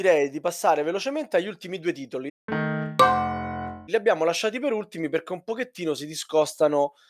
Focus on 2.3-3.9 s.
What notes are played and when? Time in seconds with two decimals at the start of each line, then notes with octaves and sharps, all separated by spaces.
2.48 D#3 A3
2.99 F1 C5 F#5 D6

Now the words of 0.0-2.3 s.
direi di passare velocemente agli ultimi due titoli.